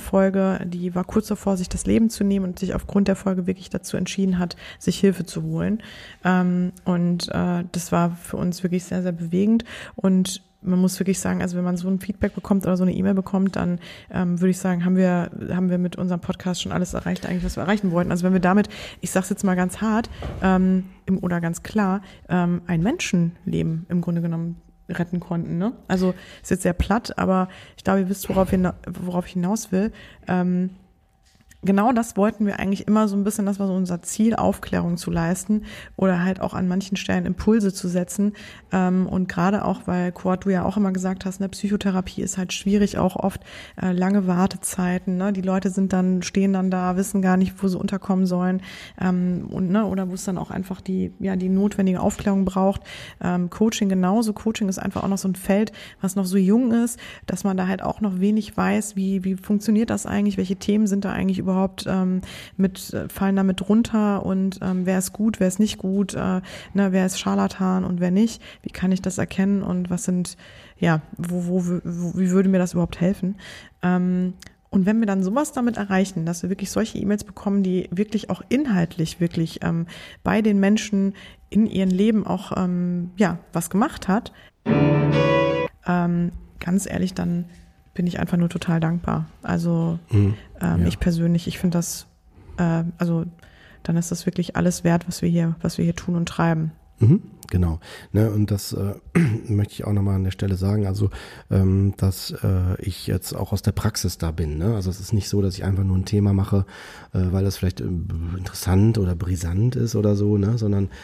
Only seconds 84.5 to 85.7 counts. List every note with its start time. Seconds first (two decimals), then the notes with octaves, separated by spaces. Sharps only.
84.65 E2 D3
85.11 B4 C#5